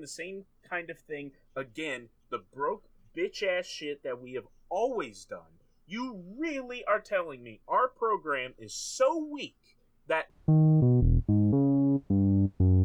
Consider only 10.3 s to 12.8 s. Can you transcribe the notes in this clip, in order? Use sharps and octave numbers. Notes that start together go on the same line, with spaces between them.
D#3
B2
E1
G#2
C#3
G2
F#2